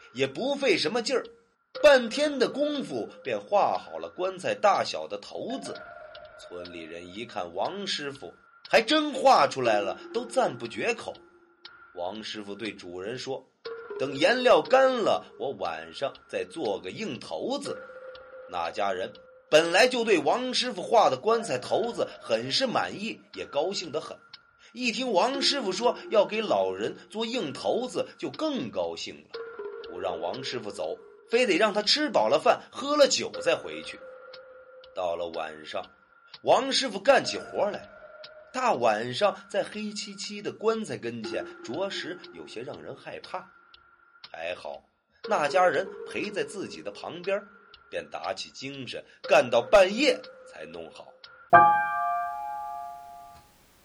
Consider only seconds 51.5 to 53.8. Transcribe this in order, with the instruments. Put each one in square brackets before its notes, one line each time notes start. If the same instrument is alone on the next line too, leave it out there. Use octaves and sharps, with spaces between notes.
[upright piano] F5 G#5 D6 G6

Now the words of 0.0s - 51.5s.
也不费什么劲儿，半天的功夫便画好了棺材大小的头子。村里人一看王师傅还真画出来了，都赞不绝口。王师傅对主人说：“等颜料干了，我晚上再做个硬头子。”那家人本来就对王师傅画的棺材头子很是满意，也高兴得很。一听王师傅说要给老人做硬头子，就更高兴了。不让王师傅走，非得让他吃饱了饭、喝了酒再回去。到了晚上，王师傅干起活来，大晚上在黑漆漆的棺材跟前，着实有些让人害怕。还好那家人陪在自己的旁边，便打起精神，干到半夜才弄好。